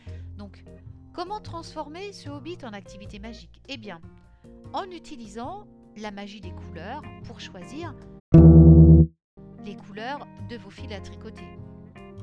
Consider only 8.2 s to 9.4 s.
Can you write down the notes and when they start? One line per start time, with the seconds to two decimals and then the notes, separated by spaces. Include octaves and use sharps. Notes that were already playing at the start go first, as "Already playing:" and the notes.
8.34 D#2 E3